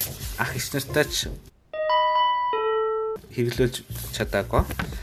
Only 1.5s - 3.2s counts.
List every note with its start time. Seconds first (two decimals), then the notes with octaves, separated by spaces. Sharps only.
1.74 D#5
1.90 B5
2.15 B5
2.53 A4